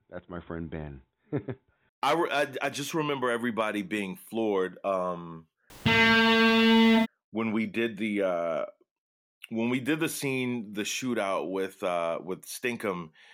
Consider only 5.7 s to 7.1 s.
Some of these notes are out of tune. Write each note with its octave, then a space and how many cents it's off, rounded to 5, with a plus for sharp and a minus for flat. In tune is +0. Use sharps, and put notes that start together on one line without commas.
A3 +45